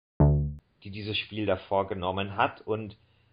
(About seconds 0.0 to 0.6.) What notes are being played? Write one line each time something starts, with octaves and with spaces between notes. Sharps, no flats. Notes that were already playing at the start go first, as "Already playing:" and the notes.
D2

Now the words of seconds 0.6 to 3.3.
die dieses Spiel da vorgenommen hat und